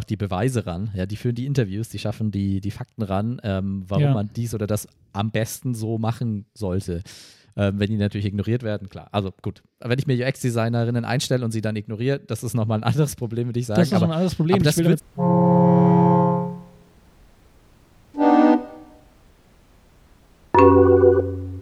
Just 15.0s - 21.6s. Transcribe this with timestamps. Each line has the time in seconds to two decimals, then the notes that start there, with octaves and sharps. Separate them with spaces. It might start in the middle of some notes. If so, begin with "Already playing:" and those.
15.18 A2 C#3 F3
18.17 B3 D4 D#4 G4
20.55 F#2 C#4 F#4 G4 B4